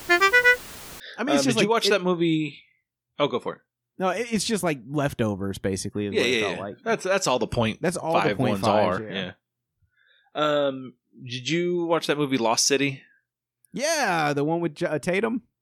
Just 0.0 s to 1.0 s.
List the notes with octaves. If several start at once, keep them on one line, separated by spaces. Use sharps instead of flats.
F4
G4
B4
B4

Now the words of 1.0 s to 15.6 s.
I mean, Uh, it's did just like, you watch it- that movie? Oh, go for it. No, it, it's just like leftovers, basically. Is Yeah, what it yeah, felt yeah. like. That's that's all the point. That's all the point ones fives, are. yeah. Yeah. Um, did you watch that movie Lost City? Yeah, the one with J- uh, Tatum.